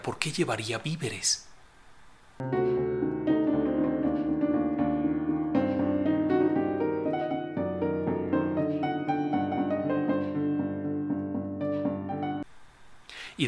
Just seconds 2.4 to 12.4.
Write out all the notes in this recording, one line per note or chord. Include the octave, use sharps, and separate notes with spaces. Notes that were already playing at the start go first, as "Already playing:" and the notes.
Already playing: C3
D2 F#4
D2
D#3
D2 D#4
D4
D2
C4
D#3
C4
D#2 D4
D#3
D4
D#2
D#2 D4
D#3
D#3
G2 C4
G2 D4
D#3 D#4
D#3 F#4
D#4
F#4
G2 G4
D#3 A#4
D#3 D#5
F#5
D#5
D#3 F#5
F#2 D5
D#3 A#4
F#2 A4
D#3 C5
D3 D#5
D3 F#5
D3 G5
G2 F#5
F#5
G2
D#5
D3
C5
G2 C5
D3
G2
D3
G2
G2
D3 D5
G2
D3 G5
F#5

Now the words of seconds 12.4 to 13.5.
Y